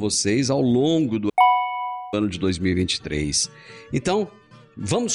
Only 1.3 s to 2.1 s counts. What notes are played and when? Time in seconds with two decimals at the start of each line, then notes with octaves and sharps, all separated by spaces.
1.38 F#5 B5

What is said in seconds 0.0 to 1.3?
vocês ao longo do